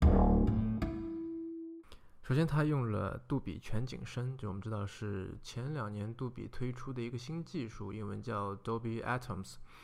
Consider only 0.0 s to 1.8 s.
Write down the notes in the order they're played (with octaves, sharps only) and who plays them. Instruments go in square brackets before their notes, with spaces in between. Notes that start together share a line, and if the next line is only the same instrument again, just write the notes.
[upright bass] D1
A2
E4